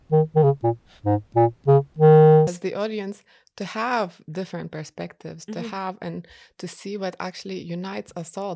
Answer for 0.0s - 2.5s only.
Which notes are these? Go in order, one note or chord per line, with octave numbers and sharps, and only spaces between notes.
D#3
D#3
C#3
A#2
G#2
A#2
C#3
D#3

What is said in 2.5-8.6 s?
as the audience, to have different perspectives, mm -hmm. to mm-hmm. have and to see what actually unites us all.